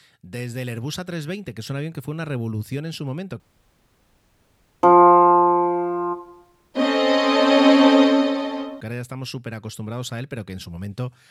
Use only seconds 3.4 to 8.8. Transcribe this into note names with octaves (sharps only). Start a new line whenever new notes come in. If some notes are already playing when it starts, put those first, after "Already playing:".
F3
C4 C#4 A4 D#5